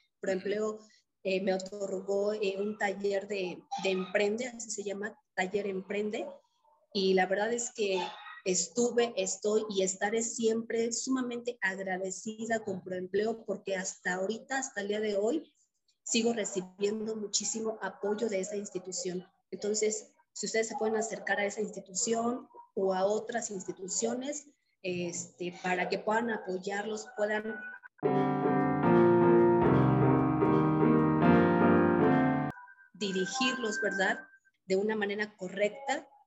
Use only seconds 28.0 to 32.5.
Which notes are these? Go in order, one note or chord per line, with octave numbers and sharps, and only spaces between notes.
D3 G3 C4
D3 G3 C4
A#2 F3 A#3
A#2 F3 A#3
C2 C3 D#3 G3
C2 C3 D#3 G3
D#3 G3 A#3
D#3 G3 A#3
G2 F3 A#3
G2 F3 A#3
D3 A3 C4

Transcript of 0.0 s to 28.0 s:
Proempleo eh, me otorgó un taller de, de Emprende, así se llama, Taller Emprende, y la verdad es que estuve, estoy y estaré siempre sumamente agradecida con Proempleo porque hasta ahorita, hasta el día de hoy, sigo recibiendo muchísimo apoyo de esa institución. Entonces, si ustedes se pueden acercar a esa institución o a otras instituciones este, para que puedan apoyarlos, puedan